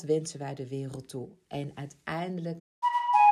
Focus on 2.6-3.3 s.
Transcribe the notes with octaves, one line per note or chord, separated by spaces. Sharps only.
B5
B5
G#5